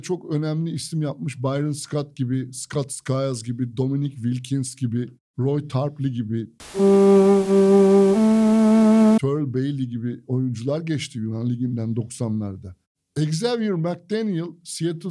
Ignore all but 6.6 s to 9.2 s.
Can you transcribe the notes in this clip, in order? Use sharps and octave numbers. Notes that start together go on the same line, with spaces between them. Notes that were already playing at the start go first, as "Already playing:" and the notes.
G3
G3
A3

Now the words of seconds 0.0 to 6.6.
çok önemli isim yapmış. Byron Scott gibi, Scott Skiles gibi, Dominic Wilkins gibi, Roy Tarpley gibi,